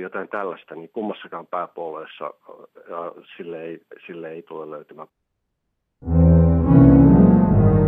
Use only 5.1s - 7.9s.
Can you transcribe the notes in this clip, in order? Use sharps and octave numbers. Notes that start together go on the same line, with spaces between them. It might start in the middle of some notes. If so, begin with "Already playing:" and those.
E2 C4
F1 C2 A#2 D3 E3 C#4
A#2 F3 F#3 G#3 A3
G1 D2 A2 D#3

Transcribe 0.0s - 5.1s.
jotain tällaista, niin kummassakaan pääpuolueessa sille ei, sille ei tule löytymään